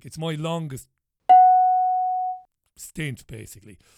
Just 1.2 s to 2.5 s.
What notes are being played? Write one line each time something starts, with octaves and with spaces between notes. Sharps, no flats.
F#5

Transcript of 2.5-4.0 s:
stint, basically.